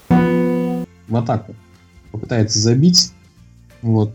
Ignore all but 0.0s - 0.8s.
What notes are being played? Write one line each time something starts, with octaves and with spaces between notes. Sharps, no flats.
F3 B3